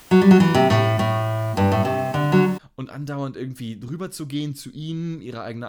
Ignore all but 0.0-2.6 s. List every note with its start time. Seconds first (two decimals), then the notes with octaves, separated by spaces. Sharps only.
0.11 F#3
0.21 G3
0.31 F#3
0.40 E3
0.54 C3
0.70 A2
0.99 A2
1.57 G2
1.72 A2
1.85 C3
2.14 D3
2.32 F#3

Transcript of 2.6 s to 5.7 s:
Und andauernd irgendwie drüber zu gehen zu ihnen, ihre eigene